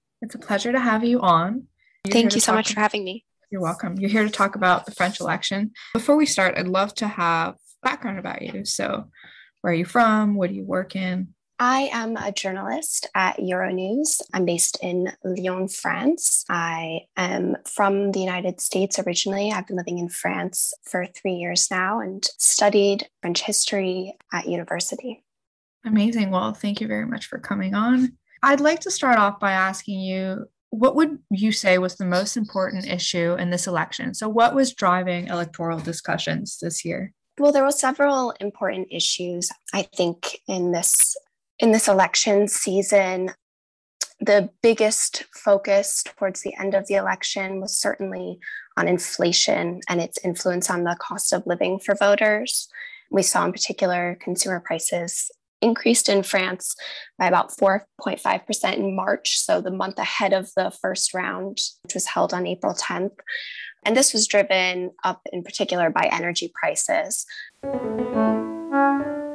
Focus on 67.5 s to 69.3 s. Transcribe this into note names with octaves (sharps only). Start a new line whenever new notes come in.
C#4
B3
A3
B3
A3 C#4
E4
C#4
D4